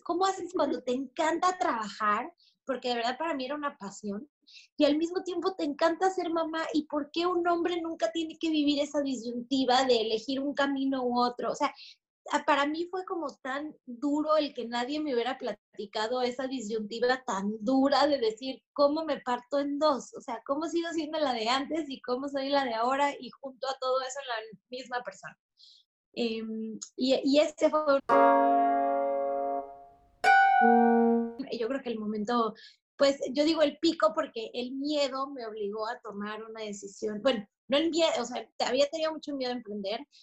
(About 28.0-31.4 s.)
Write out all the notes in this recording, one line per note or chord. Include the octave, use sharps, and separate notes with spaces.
A#3 C#4 G#4 F5
F#5 G5
A#3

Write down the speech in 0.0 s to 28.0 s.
¿Cómo haces cuando te encanta trabajar? Porque de verdad para mí era una pasión. Y al mismo tiempo te encanta ser mamá. ¿Y por qué un hombre nunca tiene que vivir esa disyuntiva de elegir un camino u otro? O sea, para mí fue como tan duro el que nadie me hubiera platicado esa disyuntiva tan dura de decir cómo me parto en dos, o sea, cómo sigo siendo la de antes y cómo soy la de ahora y junto a todo eso en la misma persona. Em, y, y ese fue,